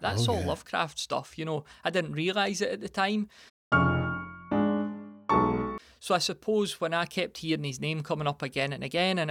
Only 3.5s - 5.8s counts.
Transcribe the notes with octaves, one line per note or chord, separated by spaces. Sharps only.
F1 F2 C#3 C#6 F6
G#2 G#3 D4
B1 B2 G#3 A5 C#6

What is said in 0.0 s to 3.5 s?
That's oh, all Lovecraft stuff, you know. I didn't realise it at the time.